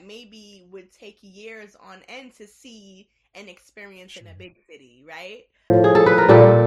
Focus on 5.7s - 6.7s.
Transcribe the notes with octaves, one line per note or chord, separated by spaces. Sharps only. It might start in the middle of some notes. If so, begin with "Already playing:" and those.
Already playing: A2 F3
G#4
A4
B4
A#4
A#2 G3 A4